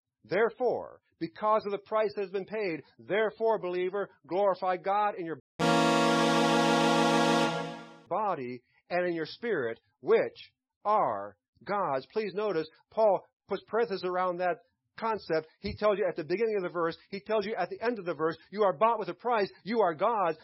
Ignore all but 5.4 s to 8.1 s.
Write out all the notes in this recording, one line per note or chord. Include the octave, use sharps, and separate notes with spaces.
E3 A#3 C#4